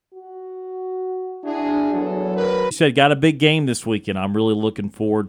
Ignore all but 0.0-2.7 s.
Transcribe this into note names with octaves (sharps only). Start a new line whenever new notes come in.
F#4
D4 E4 F#4 G#4
E2 F#3 A4
A#4 B4